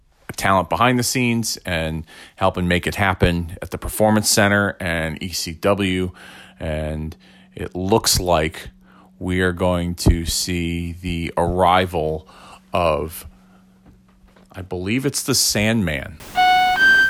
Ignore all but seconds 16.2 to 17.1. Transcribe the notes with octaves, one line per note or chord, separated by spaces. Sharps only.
F#5
G6